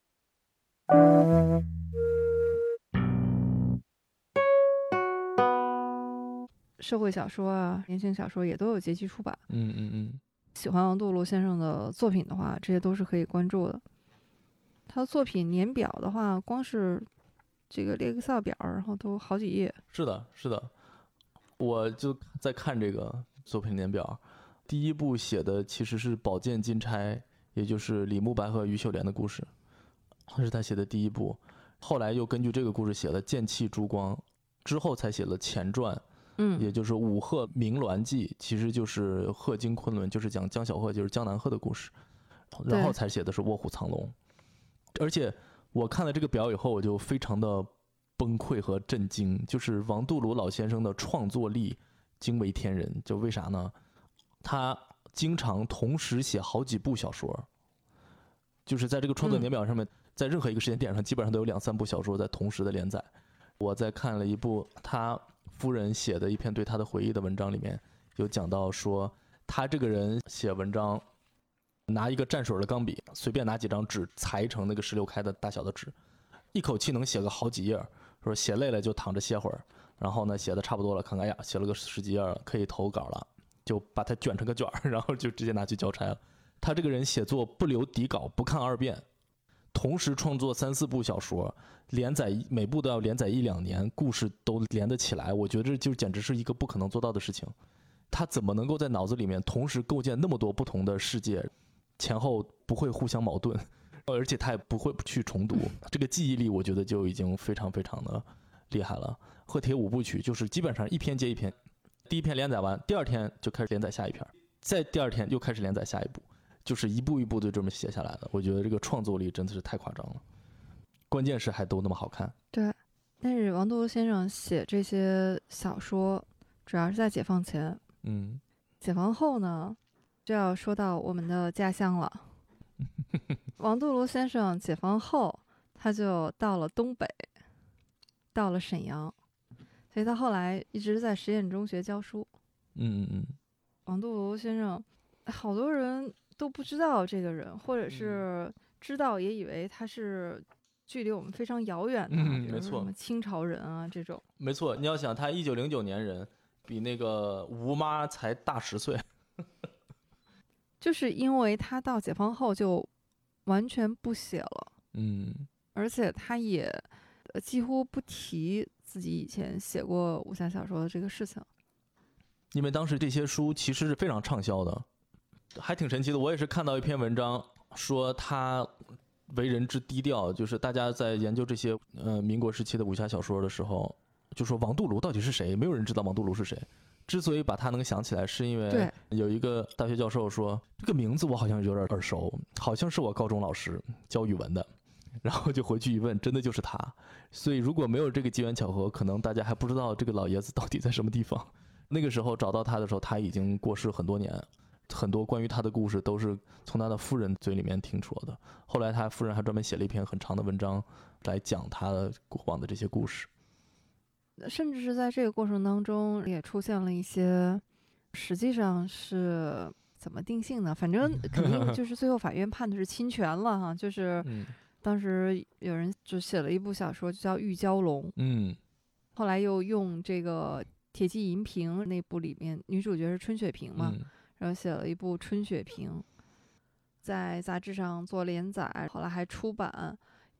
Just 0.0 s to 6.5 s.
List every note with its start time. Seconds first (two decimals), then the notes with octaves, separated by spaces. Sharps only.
0.89 E3 D4 D5 F#5
1.32 E2
1.94 A#4
2.94 B1 G2
4.36 C#5
4.92 F#4
5.38 B3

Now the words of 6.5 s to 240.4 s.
社会小说啊、言情小说也都有结集出版。嗯嗯嗯喜欢王杜庐先生的作品的话，这些都是可以关注的。他的作品年表的话，光是 这个列个 Excel 表，然后都好几页。是的，是的，我就在看这个作品年表，第一部写的其实是《宝剑金钗》，也就是李慕白和于秀莲的故事，这是他写的第一部。后来又根据这个故事写了《剑气珠光》，之后才写了前传，嗯，也就是《五鹤鸣鸾记》，其实就是鹤经昆仑，就是讲江小鹤，就是江南鹤的故事，然后才写的是《卧虎藏龙》。而且我看了这个表以后，我就非常的崩溃和震惊，就是王杜庐老先生的创作力惊为天人。就为啥呢？他经常同时写好几部小说，就是在这个创作年表上面，在任何一个时间点上，基本上都有两三部小说在同时的连载。我在看了一部他夫人写的一篇对他的回忆的文章里面，有讲到说，他这个人写文章，拿一个蘸水的钢笔，随便拿几张纸裁成那个十六开的大小的纸，一口气能写个好几页。说写累了就躺着歇会儿，然后呢写的差不多了，看看呀，写了个十几页了，可以投稿了，就把它卷成个卷儿， 然后就直接拿去交差了。他这个人写作不留底稿，不看二遍，同时创作三四部小说，连载每部都要连载一两年，故事都连得起来。我觉得这就简直是一个不可能做到的事情。他怎么能够在脑子里面同时构建那么多不同的世界，前后不会互相矛盾？而且他也不会去重读，这个记忆力我觉得就已经非常非常的厉害了。《贺铁五部曲》就是基本上一篇接一篇，第一篇连载完，第二天就开始连载下一篇，再第二天又开始连载下一部，就是一步一步就这么写下来的。我觉得这个创作力真的是太夸张了，关键是还都那么好看。对，但是王杜庐先生写这些小说，主要是在解放前。嗯，解放后呢，就要说到我们的家乡了。王杜庐先生解放后，他就到了东北，到了沈阳，所以他后来一直在实验中学教书。嗯嗯嗯。王杜庐先生，好多人都不知道这个人，或者是知道也以为他是距离我们非常遥远的，嗯，没错，清朝人啊这种。没错，你要想他一九零九年人，比那个吴妈才大十岁。就是因为他到解放后就完全不写了，嗯，而且他也几乎不提自己以前写过武侠小说的这个事情，因为当时这些书其实是非常畅销的，还挺神奇的。我也是看到一篇文章说他为人之低调，就是大家在研究这些呃民国时期的武侠小说的时候，就说王杜庐到底是谁？没有人知道王杜庐是谁。之所以把他能想起来，是因为有一个大学教授说这个名字我好像有点耳熟，好像是我高中老师教语文的，然后就回去一问，真的就是他。所以如果没有这个机缘巧合，可能大家还不知道这个老爷子到底在什么地方。那个时候找到他的时候，他已经过世很多年，很多关于他的故事都是从他的夫人嘴里面听说的。后来他夫人还专门写了一篇很长的文章来讲他过往的这些故事。甚至是在这个过程当中，也出现了一些，实际上是怎么定性的？反正 肯定就是最后法院判的是侵权了哈。就是当时有人就写了一部小说，就叫《玉娇龙》。嗯，后来又用这个《铁骑银瓶》那部里面女主角是春雪萍嘛，然后写了一部《春雪萍》，在杂志上做连载，后来还出版。